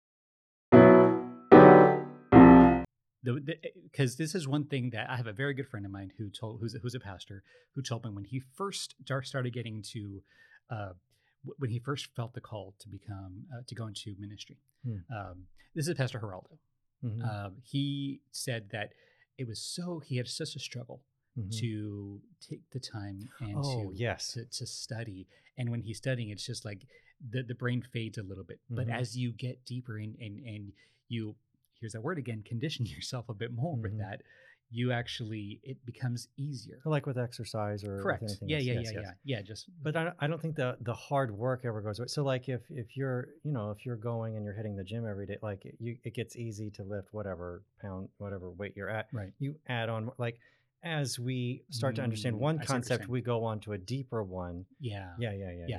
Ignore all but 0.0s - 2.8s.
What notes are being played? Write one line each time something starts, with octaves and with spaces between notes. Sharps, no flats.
B2 F#3 B3 E4
D3 F#3 B3 D#4 G4
C2 C3 F3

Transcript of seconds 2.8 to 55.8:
Because this is one thing that I have a very good friend of mine who told who's who's a pastor who told me when he first started getting to uh, when he first felt the call to become uh, to go into ministry. Hmm. Um, this is Pastor Geraldo. Mhm, Um, he said that it was so he had such a struggle mhm. to take the time and oh to yes, to, to study. And when he's studying, it's just like the, the brain fades a little bit. But Mhm. as you get deeper in and, and you, here's that word again, condition yourself a bit more with that, you actually, it becomes easier. like with exercise or with Correct. anything Yeah, yeah, Yes, yeah, yes. yeah. Yeah, just, But I, I don't think the the hard work ever goes away. So like if if you're you know if you're going and you're hitting the gym every day, like it, you it gets easy to lift whatever pound whatever weight you're at. right. You add on like as we start to understand Mm, one I see what you're concept, we go on to a deeper one. Yeah. Yeah, yeah, yeah, yeah.